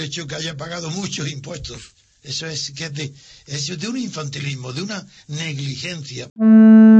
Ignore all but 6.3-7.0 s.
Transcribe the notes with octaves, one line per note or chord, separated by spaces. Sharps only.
A3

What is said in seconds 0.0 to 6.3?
hecho que haya pagado muchos impuestos. Eso es que de, es de un infantilismo, de una negligencia